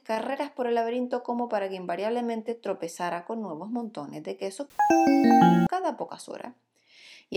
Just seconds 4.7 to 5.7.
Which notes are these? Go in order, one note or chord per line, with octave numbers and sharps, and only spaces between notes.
G#5
E4 G5
C#4
A#3
G5
F3 G#5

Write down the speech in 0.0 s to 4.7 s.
carreras por el laberinto como para que invariablemente tropezara con nuevos montones de queso